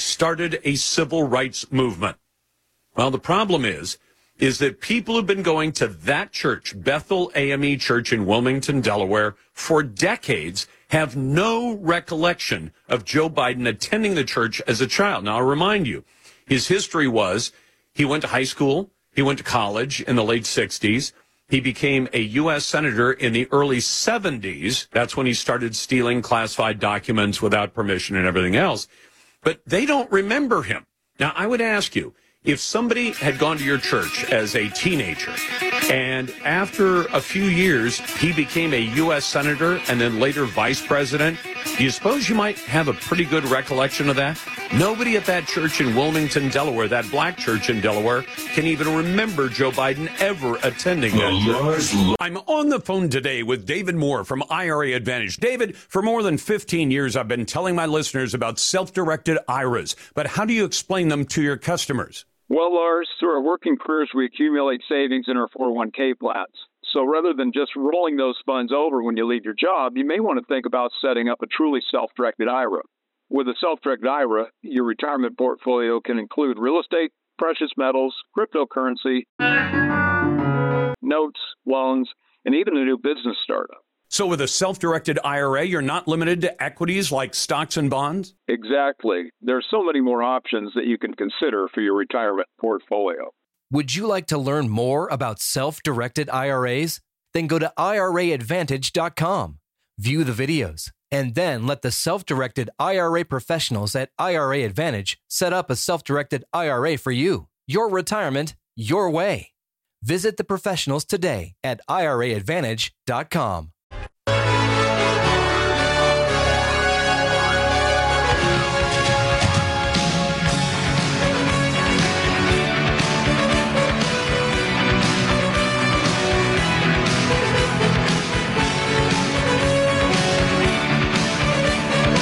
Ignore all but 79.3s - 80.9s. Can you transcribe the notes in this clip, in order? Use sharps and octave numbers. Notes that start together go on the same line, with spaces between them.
D3 B3
C#4
F#2 C4
D3 C#4
F#2 D4
F3
D3
C#3
B3
B3